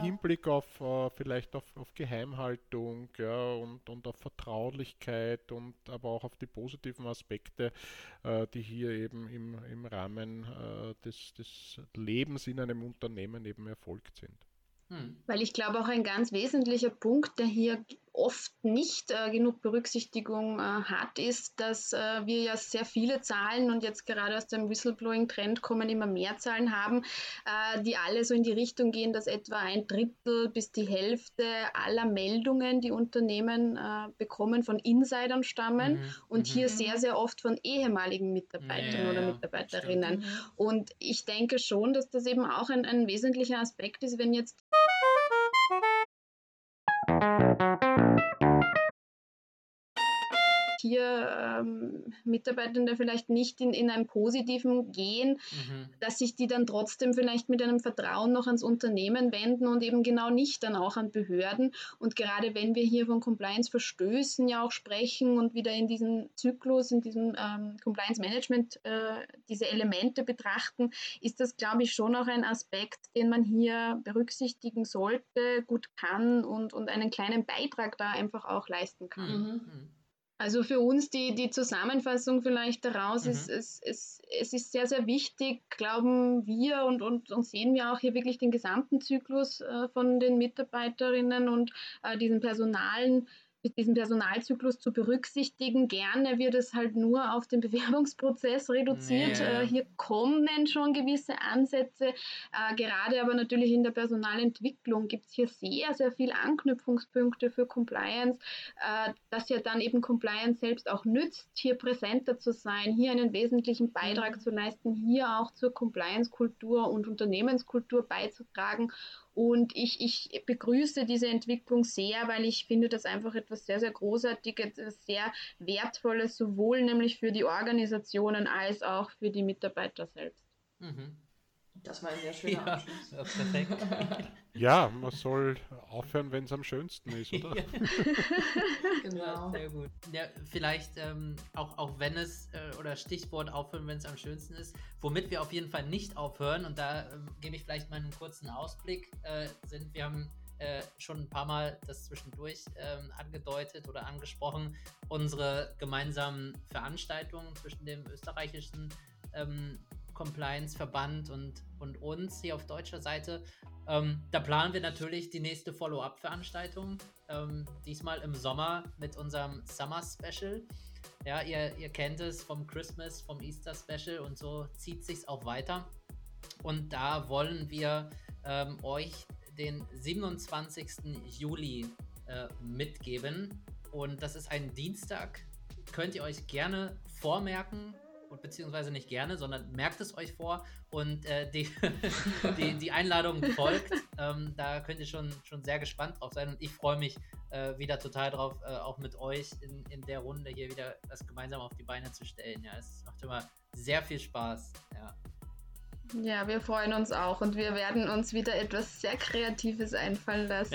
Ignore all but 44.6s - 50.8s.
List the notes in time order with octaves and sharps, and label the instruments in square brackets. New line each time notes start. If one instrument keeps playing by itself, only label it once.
[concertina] D#5
F#5
C5
D5
A#4
C6
F#4
A4
[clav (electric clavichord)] G#5
E2
G#3
B1
F#3
C4
A#1
E5
D2
F5
D#5
[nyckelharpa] A#5
F5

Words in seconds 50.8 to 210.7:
hier ähm, Mitarbeitende vielleicht nicht in, in einem Positiven gehen, mhm. dass sich die dann trotzdem vielleicht mit einem Vertrauen noch ans Unternehmen wenden und eben genau nicht dann auch an Behörden. Und gerade wenn wir hier von Compliance-Verstößen ja auch sprechen und wieder in diesem Zyklus, in diesem ähm, Compliance-Management äh, diese Elemente betrachten, ist das, glaube ich, schon auch ein Aspekt, den man hier berücksichtigen sollte, gut kann und, und einen kleinen Beitrag da einfach auch leisten kann. Mhm. Mhm. Also für uns die, die Zusammenfassung vielleicht daraus mhm. ist, es, es, es ist sehr, sehr wichtig, glauben wir und, und, und sehen wir auch hier wirklich den gesamten Zyklus äh, von den Mitarbeiterinnen und äh, diesen personalen diesen Personalzyklus zu berücksichtigen. Gerne wird es halt nur auf den Bewerbungsprozess reduziert. Nee. Äh, hier kommen schon gewisse Ansätze. Äh, gerade aber natürlich in der Personalentwicklung gibt es hier sehr, sehr viele Anknüpfungspunkte für Compliance, äh, dass ja dann eben Compliance selbst auch nützt, hier präsenter zu sein, hier einen wesentlichen Beitrag mhm. zu leisten, hier auch zur Compliance-Kultur und Unternehmenskultur beizutragen. Und ich, ich begrüße diese Entwicklung sehr, weil ich finde das einfach etwas sehr, sehr Großartiges, sehr Wertvolles, sowohl nämlich für die Organisationen als auch für die Mitarbeiter selbst. Mhm. Das war ein sehr schöner ja, Abschluss. Ja, perfekt. ja, man soll aufhören, wenn es am schönsten ist, oder? Ja. genau. Sehr gut. Ja, vielleicht ähm, auch, auch wenn es, äh, oder Stichwort aufhören, wenn es am schönsten ist, womit wir auf jeden Fall nicht aufhören, und da äh, gebe ich vielleicht mal einen kurzen Ausblick, äh, sind, wir haben äh, schon ein paar Mal das zwischendurch ähm, angedeutet oder angesprochen, unsere gemeinsamen Veranstaltungen zwischen dem österreichischen ähm, Compliance-Verband und, und uns hier auf deutscher Seite. Ähm, da planen wir natürlich die nächste Follow-up-Veranstaltung. Ähm, diesmal im Sommer mit unserem Summer Special. Ja, ihr, ihr kennt es vom Christmas, vom Easter Special und so zieht sich auch weiter. Und da wollen wir ähm, euch den 27. Juli äh, mitgeben. Und das ist ein Dienstag. Könnt ihr euch gerne vormerken und beziehungsweise nicht gerne, sondern merkt es euch vor und äh, die, die, die, Einladung folgt. Ähm, da könnt ihr schon, schon sehr gespannt drauf sein und ich freue mich äh, wieder total drauf, äh, auch mit euch in, in der Runde hier wieder das gemeinsam auf die Beine zu stellen. Ja, es macht immer sehr viel Spaß. Ja. Ja, wir freuen uns auch und wir werden uns wieder etwas sehr Kreatives einfallen lassen.